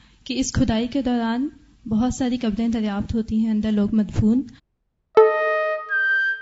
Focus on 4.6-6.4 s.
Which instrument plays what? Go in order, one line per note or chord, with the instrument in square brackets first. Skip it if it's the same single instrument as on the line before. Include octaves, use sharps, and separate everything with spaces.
[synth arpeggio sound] A4 [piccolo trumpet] D#5
[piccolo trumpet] G6